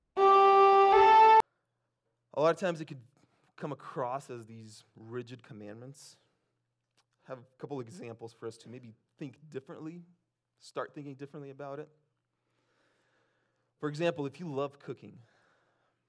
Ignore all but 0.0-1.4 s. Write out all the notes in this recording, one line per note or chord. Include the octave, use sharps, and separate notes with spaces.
G4
A4